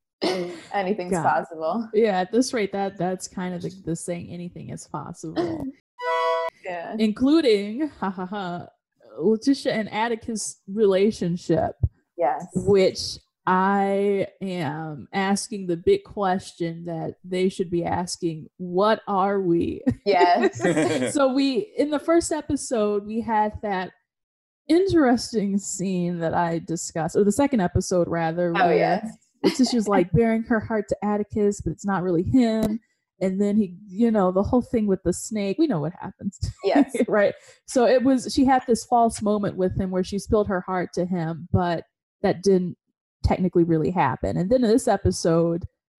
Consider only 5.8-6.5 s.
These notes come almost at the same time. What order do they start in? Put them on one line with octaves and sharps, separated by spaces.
B5 B4 E5 C#6